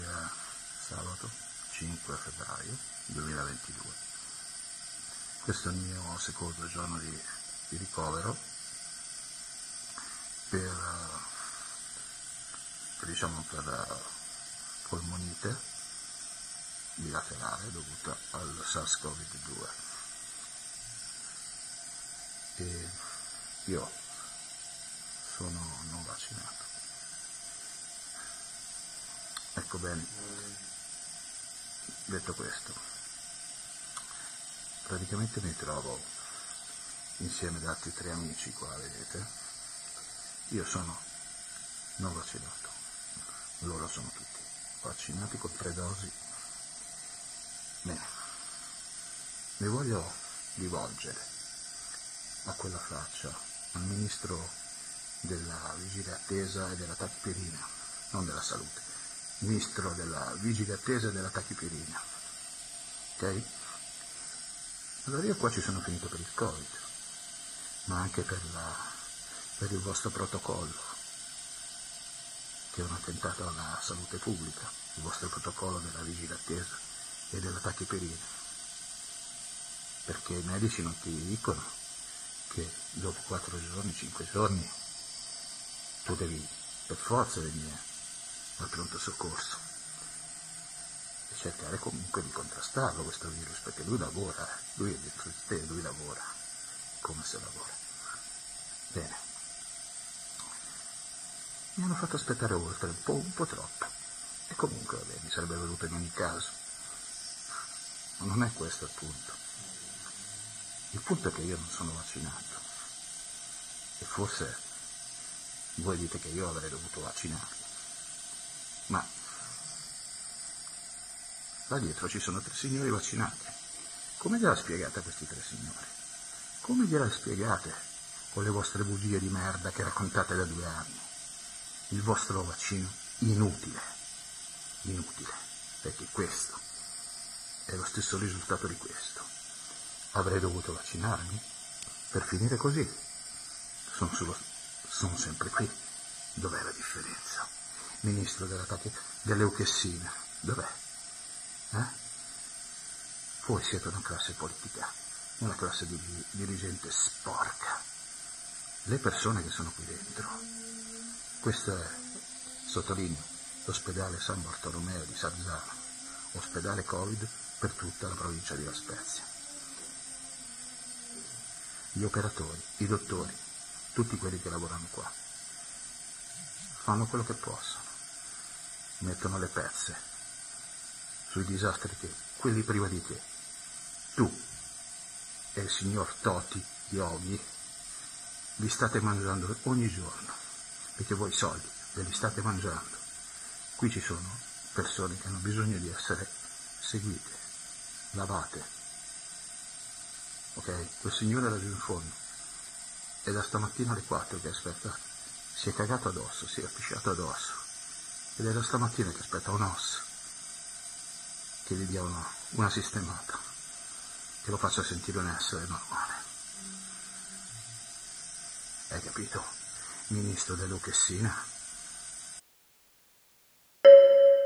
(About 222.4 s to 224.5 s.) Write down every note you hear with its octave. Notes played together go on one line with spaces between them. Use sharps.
C#5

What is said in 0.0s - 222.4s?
è sabato 5 febbraio 2022, questo è il mio secondo giorno di, di ricovero per, per, diciamo, per polmonite bilaterale dovuta al SARS-CoV-2 e io sono non vaccinato. Ecco bene, detto questo, praticamente mi trovo insieme ad altri tre amici qua, vedete? Io sono non vaccinato, loro sono tutti vaccinati con tre dosi. Bene, mi voglio rivolgere a quella faccia, al ministro della vigilia attesa e della tachipirina, non della salute, ministro della vigilia attesa e della tachipirina. Ok? Allora io qua ci sono finito per il Covid, ma anche per, la, per il vostro protocollo, che è un attentato alla salute pubblica, il vostro protocollo della vigilia attesa e della tachipirina. Perché i medici non ti dicono che dopo 4 giorni, 5 giorni tu devi per forza venire al pronto soccorso e cercare comunque di contrastarlo questo virus, perché lui lavora, lui è dentro di te, lui lavora, come se lavora. Bene. Mi hanno fatto aspettare oltre, un po', un po troppo. E comunque, vabbè, mi sarebbe venuto in ogni caso. Ma non è questo il punto. Il punto è che io non sono vaccinato. E forse voi dite che io avrei dovuto vaccinarmi. Ma là dietro ci sono tre signori vaccinati. Come gliela spiegate a questi tre signori? Come gliela spiegate con le vostre bugie di merda che raccontate da due anni? Il vostro vaccino inutile. Inutile. Perché questo è lo stesso risultato di questo. Avrei dovuto vaccinarmi per finire così. Sono sullo sono sempre qui. Dov'è la differenza? Ministro dell'attacco dell'Euchessina, dov'è? Eh? Voi siete una classe politica, una classe di dirigente sporca. Le persone che sono qui dentro. Questo è, sottolineo, l'ospedale San Bartolomeo di Sarzano, ospedale Covid per tutta la provincia di La Spezia. Gli operatori, i dottori, tutti quelli che lavorano qua. Fanno quello che possono, mettono le pezze sui disastri che quelli prima di te, tu e il signor Toti Yogi, vi state mangiando ogni giorno, perché voi soldi ve li state mangiando. Qui ci sono persone che hanno bisogno di essere seguite, lavate. Ok? Quel signore laggiù in fondo è da stamattina alle 4 che aspetta. Si è cagato addosso, si è pisciato addosso. Ed è da stamattina che aspetta un osso che gli dia una, una sistemata, che lo faccia sentire un essere normale. Hai capito? Ministro dell'Uchessina?